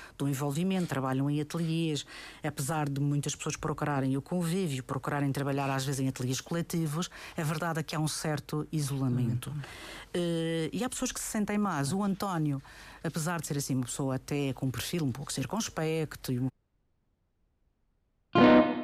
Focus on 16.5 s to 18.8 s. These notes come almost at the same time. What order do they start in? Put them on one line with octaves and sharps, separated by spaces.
F4 G#3 B3 D#4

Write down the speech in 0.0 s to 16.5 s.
do envolvimento, trabalham em ateliês, apesar de muitas pessoas procurarem o convívio, procurarem trabalhar às vezes em ateliês coletivos, a verdade é que há um certo isolamento. Hum. e há pessoas que se sentem mais. O António apesar de ser assim uma pessoa até com um perfil um pouco circunspecto e uma